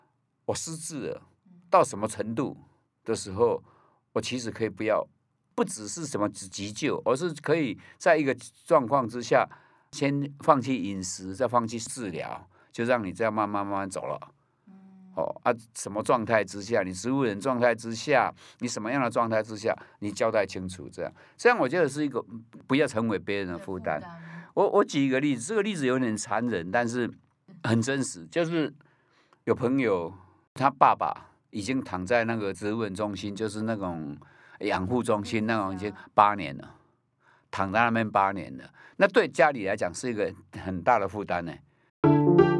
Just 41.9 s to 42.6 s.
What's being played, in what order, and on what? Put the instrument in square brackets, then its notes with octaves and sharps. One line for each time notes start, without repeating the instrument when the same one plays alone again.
[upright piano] D3 [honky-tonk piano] E4
[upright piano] F3
[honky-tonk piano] G4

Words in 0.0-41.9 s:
我失智了到什么程度的时候，我其实可以不要，不只是什么急救，而是可以在一个状况之下，先放弃饮食，再放弃治疗，就让你这样慢慢慢慢走了。哦啊，什么状态之下？你植物人状态之下，你什么样的状态之下？你交代清楚，这样，这样我觉得是一个不要成为别人的负担。我我举一个例子，这个例子有点残忍，但是很真实。就是有朋友他爸爸已经躺在那个植物人中心，就是那种养护中心那种已经八年了，躺在那边八年了。那对家里来讲是一个很大的负担呢。